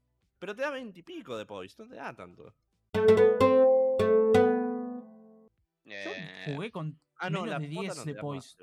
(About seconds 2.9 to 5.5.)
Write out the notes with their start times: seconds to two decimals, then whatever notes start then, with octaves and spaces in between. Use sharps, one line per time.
2.94 A3
3.08 A3
3.17 B3
3.41 C4
3.99 A3
4.34 B3